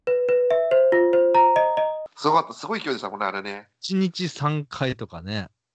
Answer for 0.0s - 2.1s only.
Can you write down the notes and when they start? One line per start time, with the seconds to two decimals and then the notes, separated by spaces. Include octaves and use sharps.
0.07 B4
0.29 B4
0.51 E5
0.71 C5
0.92 F4
1.13 C5
1.35 A#5
1.56 D#5
1.77 D#5